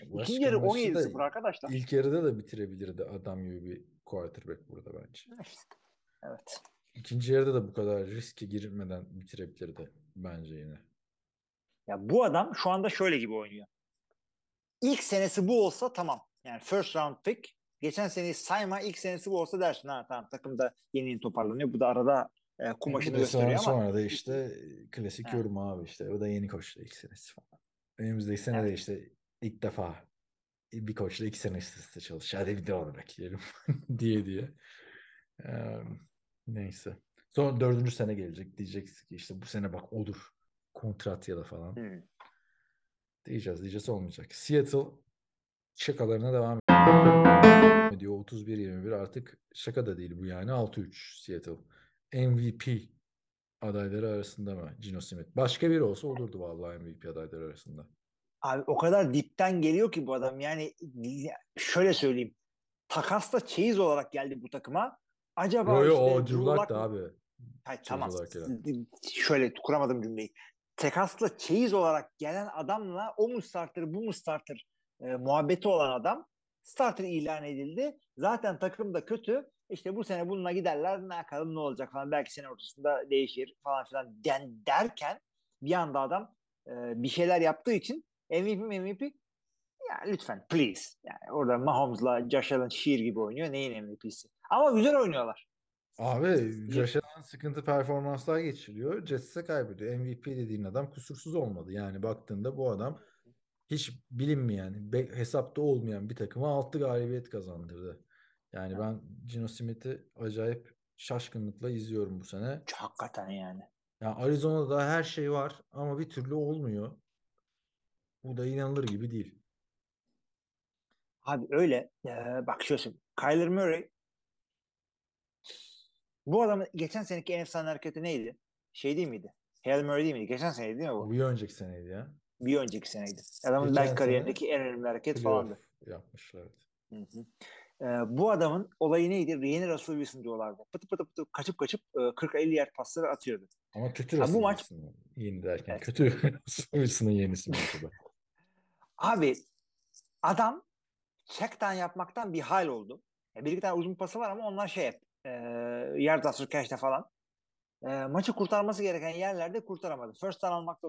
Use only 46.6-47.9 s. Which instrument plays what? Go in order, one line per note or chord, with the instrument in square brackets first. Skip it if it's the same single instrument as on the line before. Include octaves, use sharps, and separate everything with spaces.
[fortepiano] F2 C5
E3
E3
F2
A3
A3